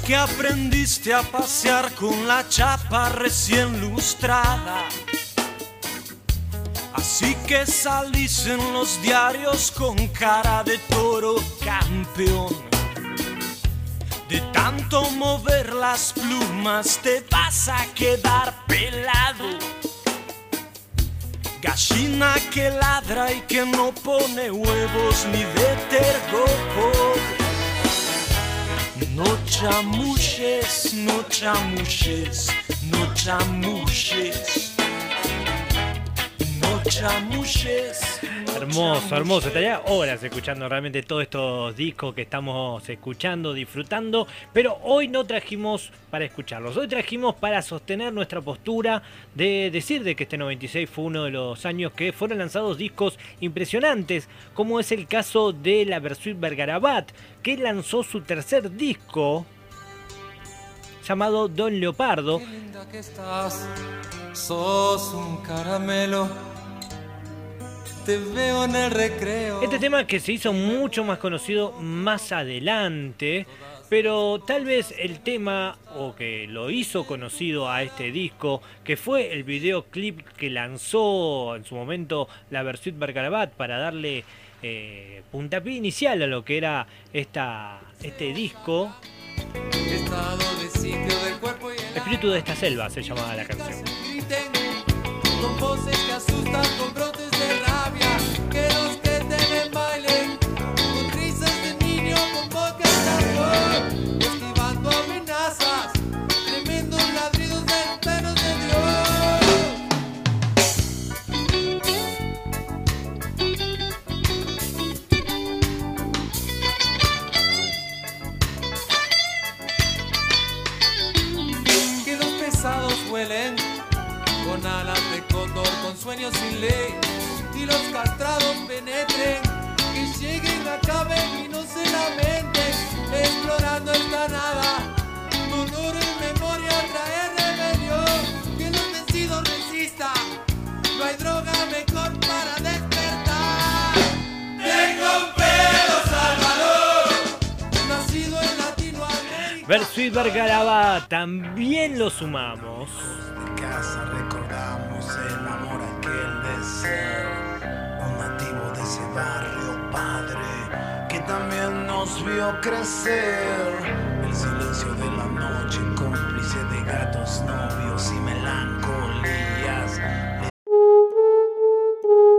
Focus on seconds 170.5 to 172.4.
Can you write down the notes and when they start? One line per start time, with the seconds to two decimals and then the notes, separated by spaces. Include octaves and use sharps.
170.69 G#4
171.14 A4
171.59 A4
172.04 G#4